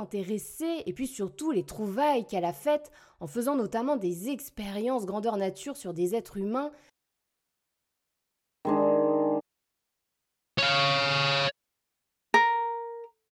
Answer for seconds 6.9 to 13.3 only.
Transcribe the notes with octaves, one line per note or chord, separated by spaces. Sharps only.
D#3 G#3 D4
C#5 F5
A#4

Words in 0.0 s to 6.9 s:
intéressée et puis surtout les trouvailles qu'elle a faites en faisant notamment des expériences grandeur nature sur des êtres humains